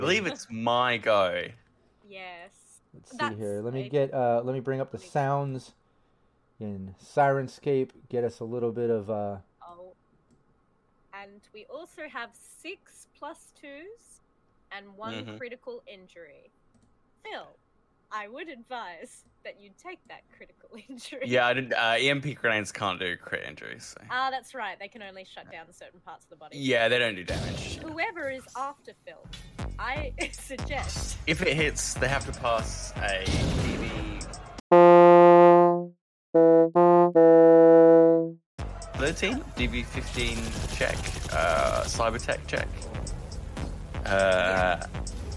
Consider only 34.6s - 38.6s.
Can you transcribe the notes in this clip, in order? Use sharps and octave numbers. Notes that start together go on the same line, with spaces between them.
F3
E3
F3
E3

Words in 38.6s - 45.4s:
13, DV 15 check, uh, cyber tech check. Uh,